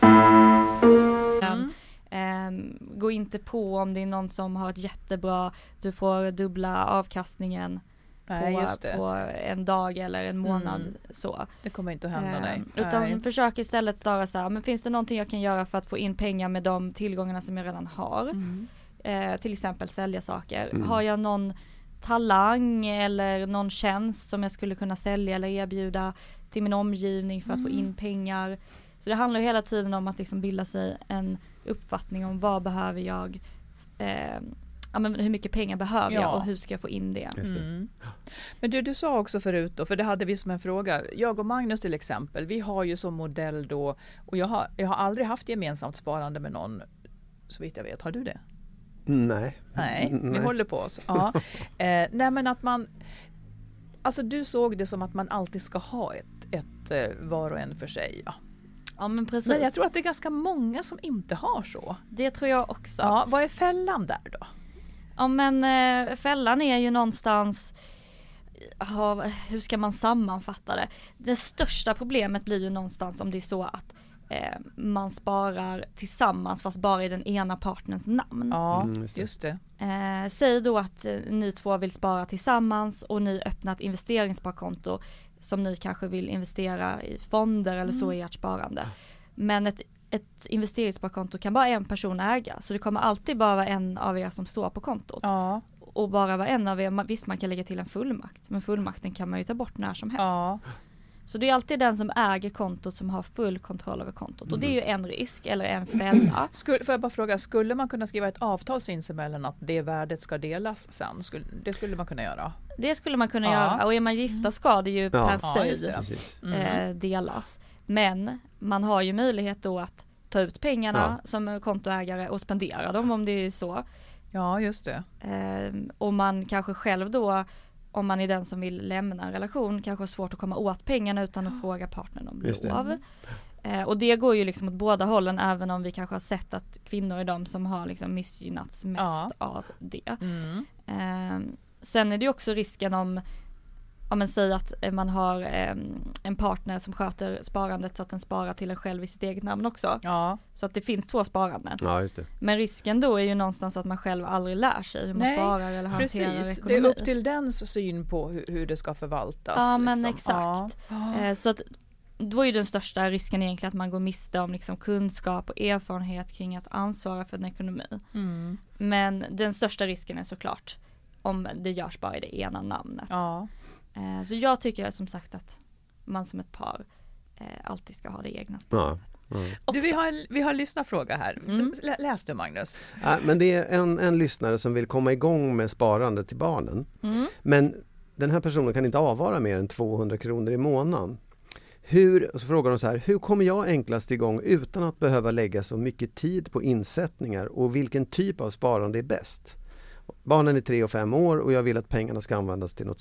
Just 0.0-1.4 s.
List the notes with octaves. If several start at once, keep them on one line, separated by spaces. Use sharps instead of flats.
A2
A#3